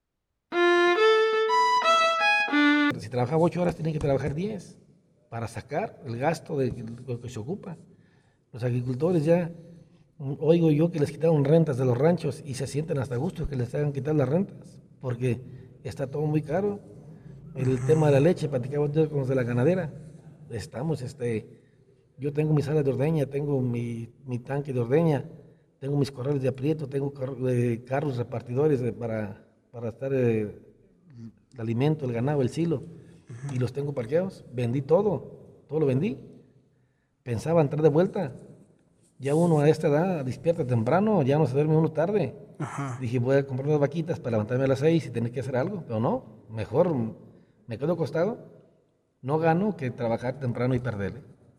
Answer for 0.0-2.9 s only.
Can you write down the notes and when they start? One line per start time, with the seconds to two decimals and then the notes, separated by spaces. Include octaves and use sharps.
0.54 F4
0.98 A4
1.50 B5
1.84 E5
2.20 G#5
2.50 D4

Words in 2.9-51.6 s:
Si trabaja ocho horas, tiene que trabajar diez para sacar el gasto de lo que se ocupa. Los agricultores ya, oigo yo que les quitaron rentas de los ranchos y se sienten hasta gusto que les hagan quitar las rentas, porque está todo muy caro. El tema de la leche, platicaba con los de la ganadera, estamos, este, yo tengo mi sala de ordeña, tengo mi, mi tanque de ordeña, tengo mis corrales de aprieto, tengo eh, carros repartidores de, para, para estar eh, el alimento, el ganado, el silo y los tengo parqueados. Vendí todo, todo lo vendí. Pensaba entrar de vuelta. Ya uno a esta edad despierta temprano, ya no se duerme uno tarde. Dije, voy a comprar unas vaquitas para levantarme a las seis y tener que hacer algo. Pero no, mejor me quedo acostado. No gano que trabajar temprano y perderle.